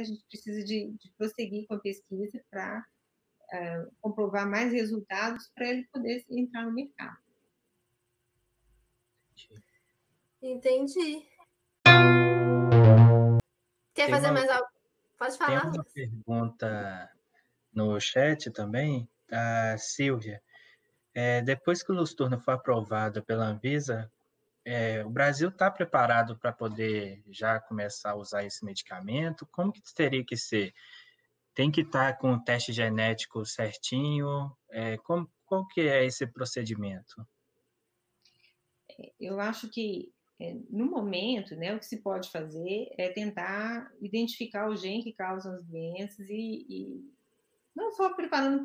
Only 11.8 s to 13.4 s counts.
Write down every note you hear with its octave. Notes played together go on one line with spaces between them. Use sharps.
B2 F4
A#2
A2
A#2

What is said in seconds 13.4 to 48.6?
Quer tem fazer uma, mais algo? Pode falar. Tem uma pergunta no chat também, da Silvia. É, depois que o Lusturno for aprovado pela Anvisa, é, o Brasil está preparado para poder já começar a usar esse medicamento? Como que teria que ser? Tem que estar tá com o teste genético certinho? É, como, qual que é esse procedimento? Eu acho que é, no momento, né, o que se pode fazer é tentar identificar o gene que causa as doenças e, e não só preparando